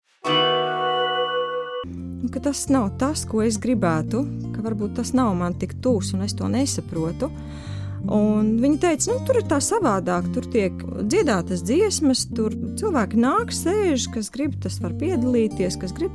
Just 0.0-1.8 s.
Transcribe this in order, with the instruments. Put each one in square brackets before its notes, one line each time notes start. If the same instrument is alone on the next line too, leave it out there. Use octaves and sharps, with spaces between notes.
[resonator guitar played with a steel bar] D#3 B3 E4 [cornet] F#4 [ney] B4 [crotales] C#6 D6 F#7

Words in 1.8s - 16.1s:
ka tas nav tas, ko es gribētu, ka varbūt tas nav man tik tūs un es to nesaprotu. Un viņa teica, nu, tur ir tā savādāk. Tur tiek dziedātas dziesmas, tur cilvēki nāk, sēž, kas grib, tas var piedalīties, kas grib,